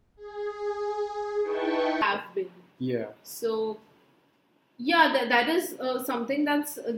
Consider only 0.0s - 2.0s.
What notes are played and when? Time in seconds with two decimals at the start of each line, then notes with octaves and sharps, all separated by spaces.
0.16 G#4
1.43 D#4 E4 B4 G5 A5 C#6